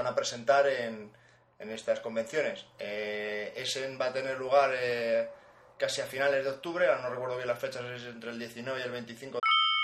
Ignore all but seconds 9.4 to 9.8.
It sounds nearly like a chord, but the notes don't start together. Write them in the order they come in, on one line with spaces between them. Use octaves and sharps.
E6 C#7 D#6 G7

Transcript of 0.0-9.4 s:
van a presentar en, en estas convenciones. Eh, Essen va a tener lugar eh, casi a finales de octubre, ahora no recuerdo bien las fechas, es entre el 19 y el 25